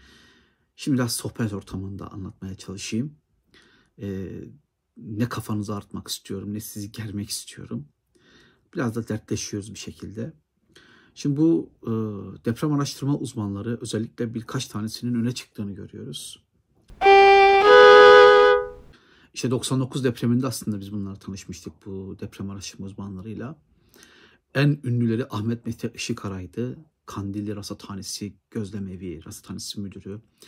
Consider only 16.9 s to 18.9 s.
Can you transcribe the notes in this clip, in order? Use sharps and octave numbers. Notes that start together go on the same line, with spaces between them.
G4
G#4 B4